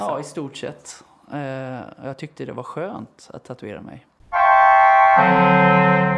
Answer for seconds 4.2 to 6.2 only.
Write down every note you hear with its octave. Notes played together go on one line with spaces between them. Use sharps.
E5 F5 G5 A5 C6 C#6
D3 F3 F#3 C4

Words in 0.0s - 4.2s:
Ja, i stort sett. Eh, jag tyckte det var skönt att tatuera mig.